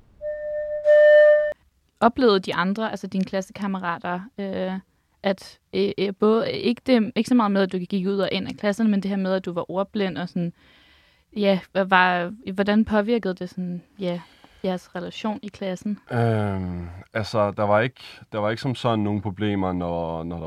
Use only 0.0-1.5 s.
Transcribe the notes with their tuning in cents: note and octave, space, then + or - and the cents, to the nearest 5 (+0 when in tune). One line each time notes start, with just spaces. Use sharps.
D5 +40
D5 +35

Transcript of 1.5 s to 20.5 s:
oplevede de andre, altså dine klassekammerater, øh, at øh, øh både, øh, ikke, det, ikke så meget med, at du gik ud og ind af klasserne, men det her med, at du var ordblind og sådan, ja, var, hvordan påvirkede det sådan, ja, jeres relation i klassen? Øhm, altså, der var, ikke, der var ikke som sådan nogle problemer, når, når der